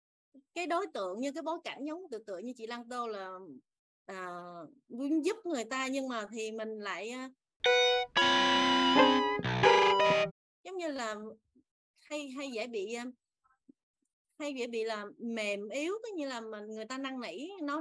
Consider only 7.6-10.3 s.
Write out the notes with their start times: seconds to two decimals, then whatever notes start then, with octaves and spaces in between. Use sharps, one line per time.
7.66 B4 F#5
8.17 C4 F4 C#5 B5
8.95 C#4 D4 G#4 C5
9.44 B1
9.63 G3 G4 G#4 A#4 B4 G#5 B5
10.00 E3 D#5